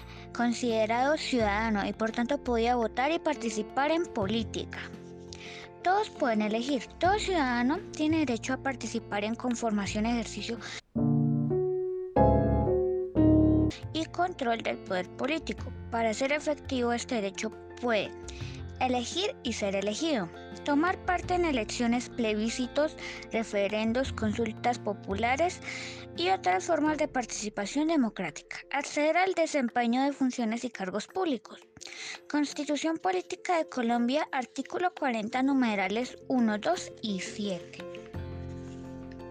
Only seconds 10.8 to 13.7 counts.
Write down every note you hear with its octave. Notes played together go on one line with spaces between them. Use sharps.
A#2 D3
F#4
D1 C#2 B4 C5 E5 G#5
F#4 C5
D1 D#4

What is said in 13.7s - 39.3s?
y control del poder político. Para ser efectivo este derecho puede elegir y ser elegido tomar parte en elecciones, plebiscitos, referendos, consultas populares y otras formas de participación democrática, acceder al desempeño de funciones y cargos públicos. Constitución Política de Colombia, artículo 40, numerales 1, 2 y 7.